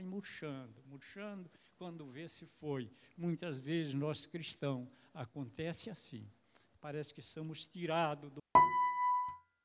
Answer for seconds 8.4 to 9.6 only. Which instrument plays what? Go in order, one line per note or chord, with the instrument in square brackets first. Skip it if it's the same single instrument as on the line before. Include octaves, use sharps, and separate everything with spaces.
[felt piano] B5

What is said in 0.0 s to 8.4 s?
murchando, murchando, quando vê se foi. Muitas vezes nós cristãos acontece assim. Parece que somos tirados de